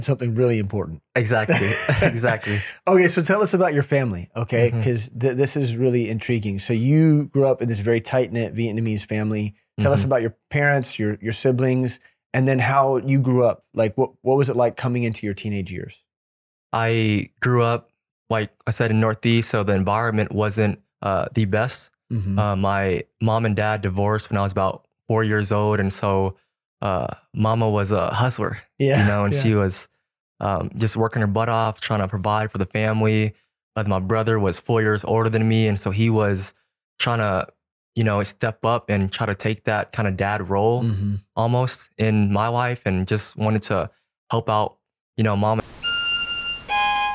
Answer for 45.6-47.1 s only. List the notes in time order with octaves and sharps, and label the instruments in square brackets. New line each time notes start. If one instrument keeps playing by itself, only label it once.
[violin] F6
G#5 C6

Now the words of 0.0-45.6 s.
something really important. Exactly. exactly. Okay, so tell us about your family, okay? Because th- this is really intriguing. So you grew up in this very tight knit Vietnamese family. Tell us Mhm. about your parents, your your siblings, and then how you grew up. Like, what what was it like coming into your teenage years? I grew up, like I said, in Northeast, so the environment wasn't uh, the best. Mm-hmm. Uh, my mom and dad divorced when I was about four years old, and so uh, Mama was a hustler, yeah, you know, and yeah. she was um, just working her butt off, trying to provide for the family. But my brother was four years older than me, and so he was trying to, you know, step up and try to take that kind of dad role Mhm. almost in my life, and just wanted to help out, you know, mom